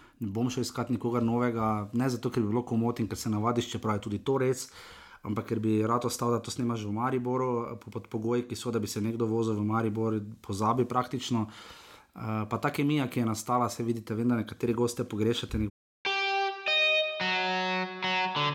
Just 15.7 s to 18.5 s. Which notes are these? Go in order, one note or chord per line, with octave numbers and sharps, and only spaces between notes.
G4
D#5
F#3
F#3
D3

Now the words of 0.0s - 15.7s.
ne bom šel iskati nikogar novega, ne zato, ker bi bilo komot in ker se navadiš, čeprav je tudi to res. Ampak ker bi rad ostal, da to snemaš v Mariboru, po- pod pogoji, ki so, da bi se nekdo vozil v Maribor, pozabi praktično. Uh, pa ta kemija, ki je nastala, se vidite, vem, da nekateri goste pogrešate, jih